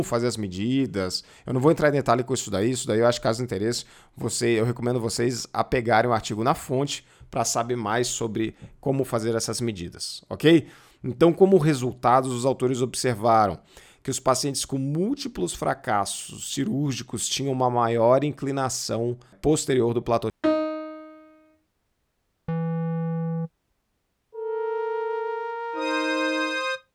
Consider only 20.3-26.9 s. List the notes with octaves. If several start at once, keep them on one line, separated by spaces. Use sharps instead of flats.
D#4
E3
A4 A#4
D#4 C5 D#6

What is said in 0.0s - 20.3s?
fazer as medidas, eu não vou entrar em detalhe com isso daí, isso daí eu acho que caso interesse, você, eu recomendo vocês a pegarem o artigo na fonte para saber mais sobre como fazer essas medidas, ok? Então, como resultados, os autores observaram que os pacientes com múltiplos fracassos cirúrgicos tinham uma maior inclinação posterior do platô